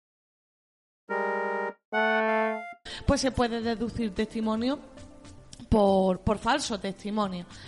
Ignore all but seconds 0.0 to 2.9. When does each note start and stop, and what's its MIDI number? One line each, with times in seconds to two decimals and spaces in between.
1.10 1.69 55
1.10 1.69 56
1.10 1.69 70
1.93 2.55 57
1.93 2.19 78
2.28 2.72 77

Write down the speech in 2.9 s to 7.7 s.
pues se puede deducir testimonio por, por falso testimonio.